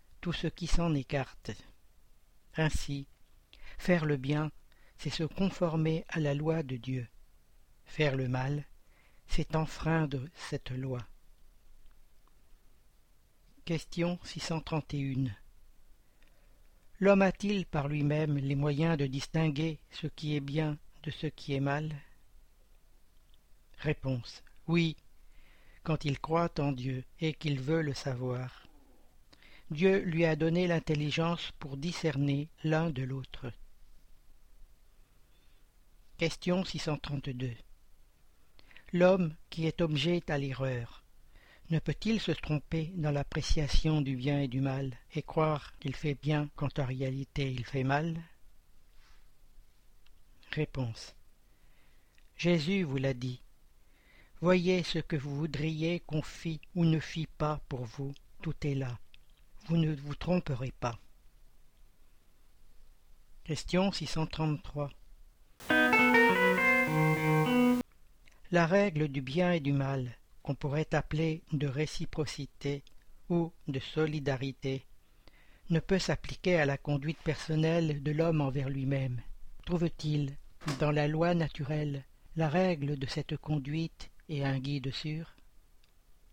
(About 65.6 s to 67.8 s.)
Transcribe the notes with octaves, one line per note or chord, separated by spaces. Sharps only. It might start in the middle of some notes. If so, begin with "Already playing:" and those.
B3 D#4
A4
B3
A#4
F#3
B4
B3 C5
D#3
D#3
B3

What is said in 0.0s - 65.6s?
tout ce qui s'en écarte. Ainsi, faire le bien, c'est se conformer à la loi de Dieu. Faire le mal, c'est enfreindre cette loi. Question 631 L'homme a-t-il par lui-même les moyens de distinguer ce qui est bien de ce qui est mal? Réponse Oui, quand il croit en Dieu et qu'il veut le savoir. Dieu lui a donné l'intelligence pour discerner l'un de l'autre. Question 632 L'homme qui est objet à l'erreur, ne peut-il se tromper dans l'appréciation du bien et du mal et croire qu'il fait bien quand en réalité il fait mal? Réponse Jésus vous l'a dit. Voyez ce que vous voudriez qu'on fît ou ne fît pas pour vous, tout est là vous ne vous tromperez pas. Question 633